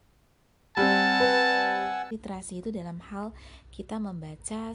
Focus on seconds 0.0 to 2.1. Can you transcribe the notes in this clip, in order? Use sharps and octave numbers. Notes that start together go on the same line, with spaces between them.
G3 C4 F#5 G#5 A5 E6
B4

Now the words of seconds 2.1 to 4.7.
literasi itu dalam hal kita membaca